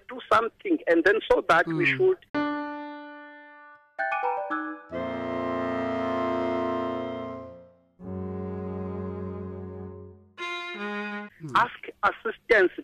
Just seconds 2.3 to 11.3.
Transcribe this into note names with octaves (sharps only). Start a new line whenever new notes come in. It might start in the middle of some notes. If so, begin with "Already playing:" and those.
D4
E5 G5 F#6 G6 A6
G#5 D6 F#6 C#7 D#7
B4 G5 G#5 A#5 B5
D5
D#4 D6 E6 F#6 G#6
F2 A#2 C5 E5
F#2 G#3
F4
G#3